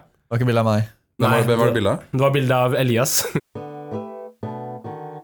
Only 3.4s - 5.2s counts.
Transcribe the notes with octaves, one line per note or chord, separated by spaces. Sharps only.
D3 B3
A3 E4 G4 B4 E5
B2 A3 B3 D4
D3 D#3 F#4